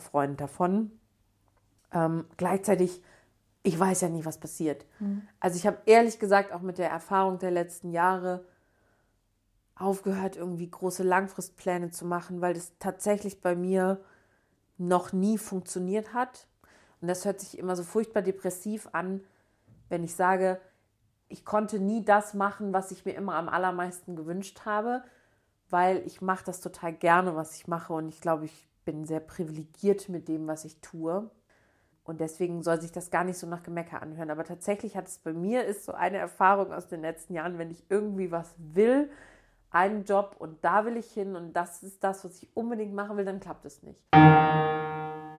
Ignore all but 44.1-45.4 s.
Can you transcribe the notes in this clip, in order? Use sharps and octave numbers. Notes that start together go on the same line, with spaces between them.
D#3